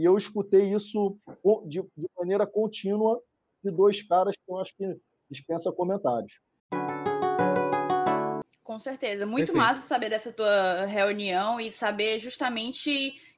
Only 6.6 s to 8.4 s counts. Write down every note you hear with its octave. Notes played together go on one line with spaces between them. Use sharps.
D3 F#3 C#4 B4
A4
G#4
F#4
D3 F#3 C#4 B4
B4
G#4
F#4
D3 A3 D4 E4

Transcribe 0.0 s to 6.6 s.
eu escutei isso de, de maneira contínua de dois caras que eu acho que dispensa comentários.